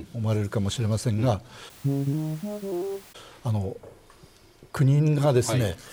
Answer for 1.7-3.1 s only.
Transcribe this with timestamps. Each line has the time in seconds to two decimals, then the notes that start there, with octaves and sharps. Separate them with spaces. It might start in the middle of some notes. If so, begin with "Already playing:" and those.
1.84 C#3
2.06 C#3
2.13 D#3
2.43 G#3
2.62 G3
2.72 F3
2.82 G3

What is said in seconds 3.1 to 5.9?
あの国がですね、はい、